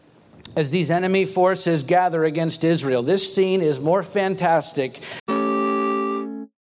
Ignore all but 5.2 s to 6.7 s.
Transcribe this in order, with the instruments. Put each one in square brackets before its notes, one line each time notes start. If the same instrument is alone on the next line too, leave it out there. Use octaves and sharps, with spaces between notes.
[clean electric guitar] A3 C#4 [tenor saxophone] G4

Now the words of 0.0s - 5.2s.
as these enemy forces gather against Israel. This scene is more fantastic